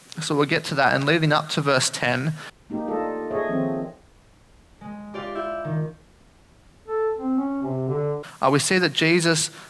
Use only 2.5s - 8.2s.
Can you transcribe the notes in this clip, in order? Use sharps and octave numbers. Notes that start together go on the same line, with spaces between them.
A#3 D#4 G4
D4 F4 A4 D#5
G#4 C#5 D#5 E5
D#3 F3 C4
G#3
F4 G4 D5 F5
E4 G6
D#3
A4
C4
C#4
C3
D3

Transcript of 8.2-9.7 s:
uh, we see that Jesus